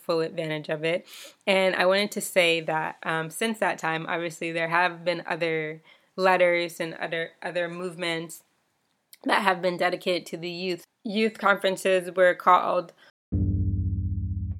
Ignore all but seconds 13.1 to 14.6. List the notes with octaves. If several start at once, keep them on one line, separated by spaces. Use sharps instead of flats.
B1 E2 G2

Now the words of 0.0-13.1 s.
full advantage of it. And I wanted to say that um, since that time, obviously, there have been other letters and other other movements that have been dedicated to the youth. Youth conferences were called